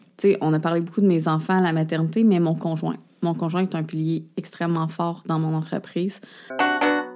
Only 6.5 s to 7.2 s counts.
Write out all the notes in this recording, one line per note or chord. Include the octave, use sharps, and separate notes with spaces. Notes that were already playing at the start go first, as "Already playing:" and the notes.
Already playing: C3
D4 F#4
F#3 B3 D4 F#4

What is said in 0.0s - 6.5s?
tu sais, on a parlé beaucoup de mes enfants à la maternité, mais mon conjoint. Mon conjoint est un pilier extrêmement fort dans mon entreprise